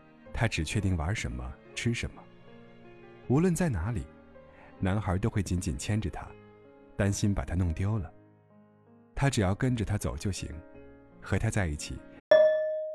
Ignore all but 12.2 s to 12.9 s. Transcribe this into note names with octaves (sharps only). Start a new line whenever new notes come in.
D#5